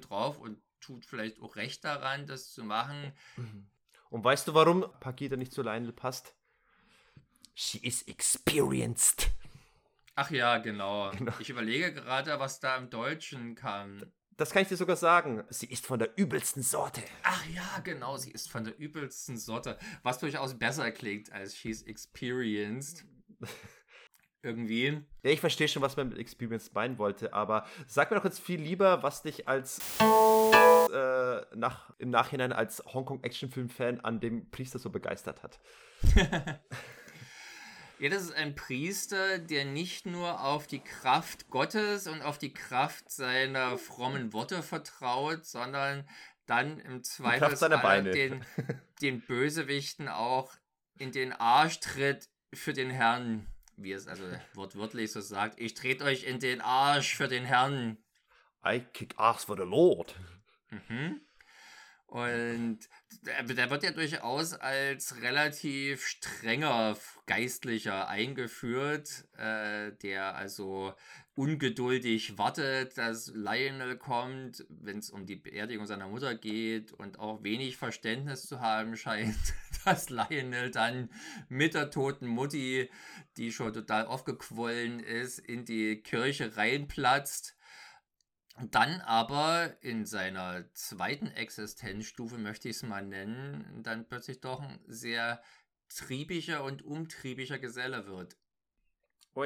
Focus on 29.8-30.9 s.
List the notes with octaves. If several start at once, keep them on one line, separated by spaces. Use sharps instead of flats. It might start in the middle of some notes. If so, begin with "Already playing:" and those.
A3
B4 D5 E5 G#5 A5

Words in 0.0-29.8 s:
drauf und tut vielleicht auch recht daran, das zu machen. Mhm. Und weißt du, warum Pakita nicht zu Lionel passt? She is experienced. Ach ja, genau. genau. Ich überlege gerade, was da im Deutschen kam. Das kann ich dir sogar sagen. Sie ist von der übelsten Sorte. Ach ja, genau, sie ist von der übelsten Sorte. Was durchaus besser klingt als She's experienced. irgendwie. Ja, ich verstehe schon, was man mit Experience meinen wollte, aber sag mir doch jetzt viel lieber, was dich als